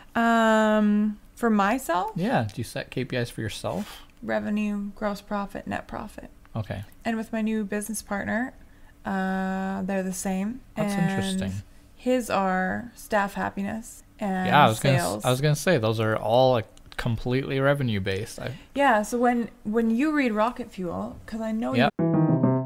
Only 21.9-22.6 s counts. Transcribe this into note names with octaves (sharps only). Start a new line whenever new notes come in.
E3
D#3
C3
C3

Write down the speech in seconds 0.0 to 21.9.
Um, for myself, Yeah. Do you set KPIs for yourself? revenue, gross profit, net profit. Okay. And with my new business partner, uh, they're the same. That's And interesting. His are staff happiness and yeah, I was gonna. sales. s- I was gonna say those are all like completely revenue based. I, Yeah, so when when you read Rocket Fuel, because I know Yep.